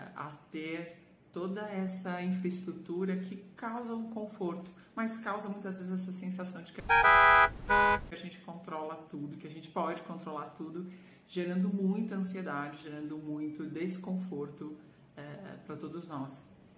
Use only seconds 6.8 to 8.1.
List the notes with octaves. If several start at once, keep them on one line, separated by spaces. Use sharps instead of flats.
A#4 G5 G#5
G#4 B4 E5 G5
G#3 B4